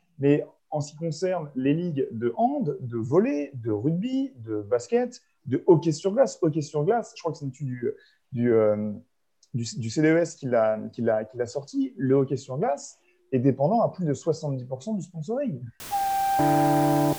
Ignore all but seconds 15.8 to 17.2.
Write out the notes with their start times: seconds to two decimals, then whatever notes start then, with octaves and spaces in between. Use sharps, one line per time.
15.94 G5
16.39 D3 D4 E4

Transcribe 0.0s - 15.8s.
Mais en ce qui concerne les ligues de hand, de volley, de rugby, de basket, de hockey sur glace. Hockey sur glace, je crois que c'est une étude du, euh, CDES qui l'a sorti. Le hockey sur glace est dépendant à plus de 70% du sponsoring,